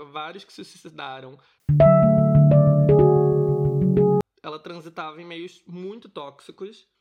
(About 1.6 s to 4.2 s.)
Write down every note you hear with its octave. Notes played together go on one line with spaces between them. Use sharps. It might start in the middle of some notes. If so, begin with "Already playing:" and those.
D3
E5
F#3
A3
D3
D3
C#3 D5
C#3
F#3
G#4
A3 F#4
C#3
C#3
C#3
C#3
F#3
A3 G#4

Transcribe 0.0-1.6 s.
vários que se suicidaram.